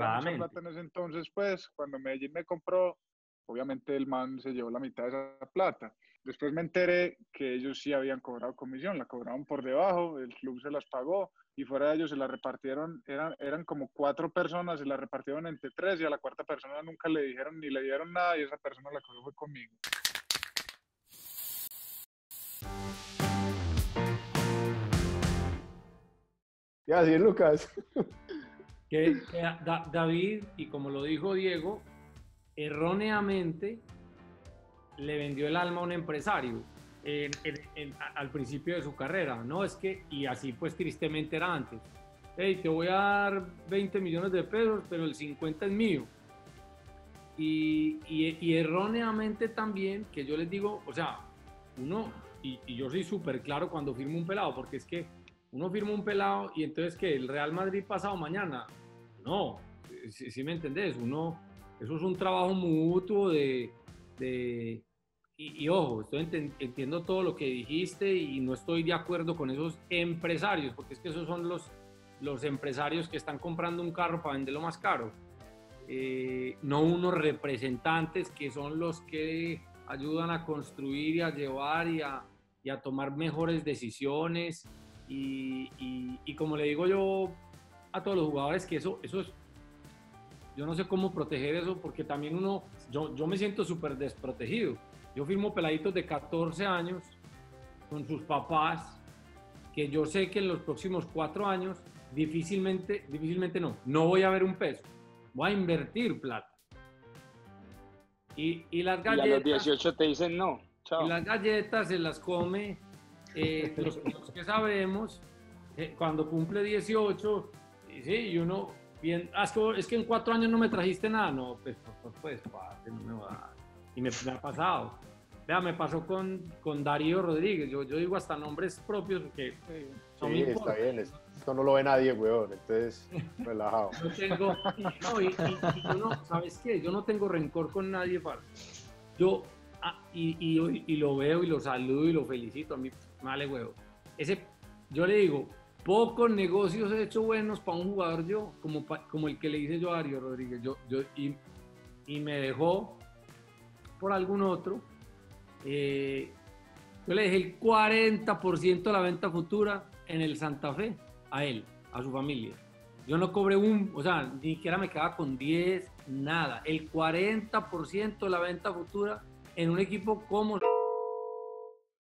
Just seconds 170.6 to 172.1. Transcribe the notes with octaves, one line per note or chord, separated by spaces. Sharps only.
A4 B4 F5 A#5 B5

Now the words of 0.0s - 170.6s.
era mucha plata en ese entonces, pues, cuando Medellín me compró, obviamente el man se llevó la mitad de esa plata. Después me enteré que ellos sí habían cobrado comisión, la cobraron por debajo, el club se las pagó y fuera de ellos se la repartieron, eran, eran como cuatro personas, se la repartieron entre tres y a la cuarta persona nunca le dijeron ni le dieron nada y esa persona la cogió fue conmigo. Ya, sí, Lucas. Que, David, y como lo dijo Diego, erróneamente le vendió el alma a un empresario al principio de su carrera, ¿no? Es que, y así pues tristemente era antes. Hey, te voy a dar 20 millones de pesos, pero el 50 es mío. Y, y, erróneamente también, que yo les digo, o sea, uno, y, yo soy súper claro cuando firmo un pelado, porque es que uno firma un pelado y entonces que el Real Madrid pasado mañana, no, si, me entendés, uno, eso es un trabajo mutuo de, de y, ojo, estoy entiendo todo lo que dijiste y no estoy de acuerdo con esos empresarios, porque es que esos son los, los empresarios que están comprando un carro para venderlo más caro. Eh, no unos representantes que son los que ayudan a construir y a llevar y a, y a tomar mejores decisiones. Y, y, como le digo yo a todos los jugadores, que eso, eso es, yo no sé cómo proteger eso, porque también uno, yo, yo me siento súper desprotegido yo firmo peladitos de 14 años con sus papás, que yo sé que en los próximos cuatro años difícilmente, difícilmente no, no voy a ver un peso, voy a invertir plata. Y, y las galletas... Y a los 18 te dicen no. Chao. Y las galletas se las come eh, los, que sabemos, eh, cuando cumple 18, y, sí, y uno, bien, ah, es, que, en cuatro años no me trajiste nada, no, pues, pues, pues, pues no me va a dar y me, ha pasado. Vea, me pasó con, con Darío Rodríguez. Yo, yo digo hasta nombres propios porque son Sí, está bien. Esto no lo ve nadie, weón. Entonces, relajado. Yo tengo, no, y, yo no, ¿sabes qué? Yo no tengo rencor con nadie, para Yo, ah, y, y, lo veo y lo saludo y lo felicito. A mí, vale, huevo. Ese, yo le digo, pocos negocios he hecho buenos para un jugador yo, como, como el que le hice yo a Darío Rodríguez. Yo, yo, y, y me dejó por algún otro. Eh, yo le dejé el 40% de la venta futura en el Santa Fe a él, a su familia. Yo no cobré un, o sea, ni siquiera me quedaba con 10, nada. El 40% de la venta futura en un equipo como